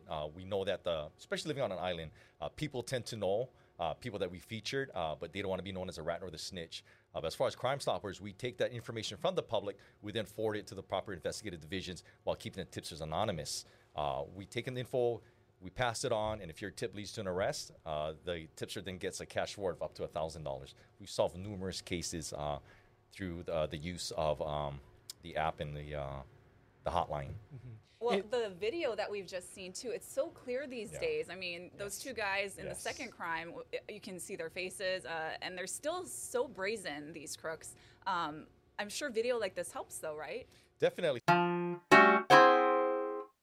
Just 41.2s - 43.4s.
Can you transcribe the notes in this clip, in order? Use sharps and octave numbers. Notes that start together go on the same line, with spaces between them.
F3
G3 A3 C#4 F#4
C4 E4 G#4 C5 F#5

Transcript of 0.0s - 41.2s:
Uh, we know that, the, especially living on an island, uh, people tend to know uh, people that we featured, uh, but they don't want to be known as a rat or the snitch. Uh, but as far as Crime Stoppers, we take that information from the public, we then forward it to the proper investigative divisions while keeping the tipsters anonymous. Uh, we take in the info, we pass it on, and if your tip leads to an arrest, uh, the tipster then gets a cash reward of up to $1,000. We've solved numerous cases uh, through the, the, use of um, the app and the, the hotline. Mm-hmm. Well, it, the video that we've just seen too, it's so clear these yeah. days. I mean, those two guys in yes. the second crime, you can see their faces, uh, and they're still so brazen, these crooks. Um, I'm sure video like this helps, though, right? Definitely.